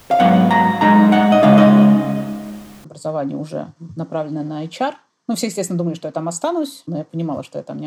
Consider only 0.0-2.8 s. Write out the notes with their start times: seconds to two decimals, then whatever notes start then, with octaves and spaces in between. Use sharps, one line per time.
0.11 F5
0.19 G#2 F#3 B3 F#5
0.51 A#5
0.81 A#2 G#3 D#4 A#5
1.12 F#5
1.32 D#5
1.43 C#3 G#3 D#4 F5
1.58 D#5